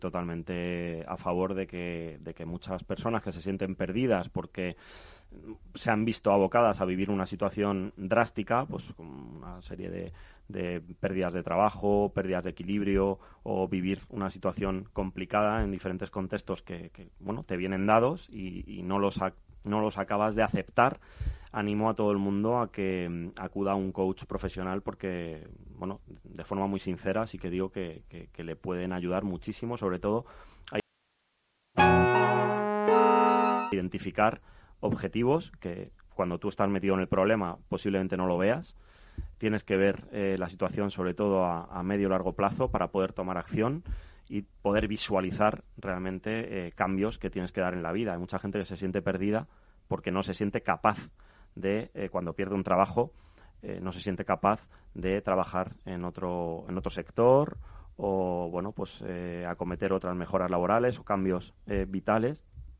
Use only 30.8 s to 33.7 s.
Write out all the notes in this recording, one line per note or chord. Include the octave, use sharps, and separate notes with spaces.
F2 B2 F#4 D5 G#5
G#3 A#5
B3 A4 A#5 E6